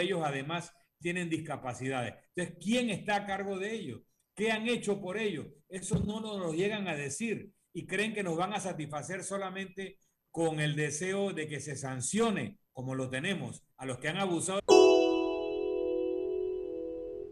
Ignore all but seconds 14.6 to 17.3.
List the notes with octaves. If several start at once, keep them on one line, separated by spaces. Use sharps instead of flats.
E4 F#4 G#4 B4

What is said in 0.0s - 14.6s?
ellos además tienen discapacidades. Entonces, ¿quién está a cargo de ellos? ¿Qué han hecho por ellos? Eso no nos lo llegan a decir y creen que nos van a satisfacer solamente con el deseo de que se sancione, como lo tenemos, a los que han abusado